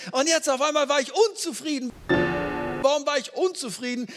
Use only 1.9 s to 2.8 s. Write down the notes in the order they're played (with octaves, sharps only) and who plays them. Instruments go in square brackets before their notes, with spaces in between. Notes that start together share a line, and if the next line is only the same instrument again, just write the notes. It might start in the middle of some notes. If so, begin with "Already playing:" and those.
[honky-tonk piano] E2 D3 F3 A6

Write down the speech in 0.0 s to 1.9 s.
Und jetzt auf einmal war ich unzufrieden.